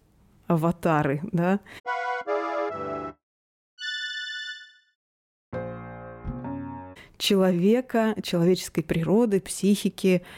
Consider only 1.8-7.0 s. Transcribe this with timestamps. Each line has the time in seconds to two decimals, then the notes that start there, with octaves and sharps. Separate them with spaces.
1.86 B4 F5 F#5 B5 C#6
2.27 E4 G#4 D5 F5
2.70 D2 G2 E3 E5
3.78 F#6 A6
5.53 A#1 C5
6.25 C3 B3
6.44 F#2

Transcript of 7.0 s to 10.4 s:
человека, человеческой природы, психики,